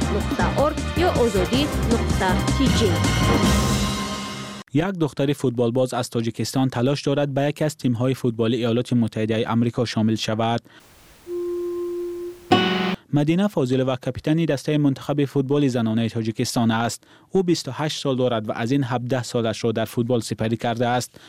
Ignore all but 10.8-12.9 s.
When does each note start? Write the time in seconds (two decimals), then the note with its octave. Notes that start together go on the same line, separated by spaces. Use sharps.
11.27 F4
12.52 F#3 G#3 F#4